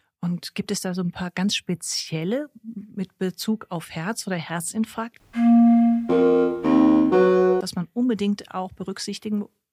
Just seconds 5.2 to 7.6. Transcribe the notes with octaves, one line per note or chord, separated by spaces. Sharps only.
A#3
F2 A#4
D#2 C4
F#3 B4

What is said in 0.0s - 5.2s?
Und gibt es da so ein paar ganz spezielle mit Bezug auf Herz oder Herzinfarkt,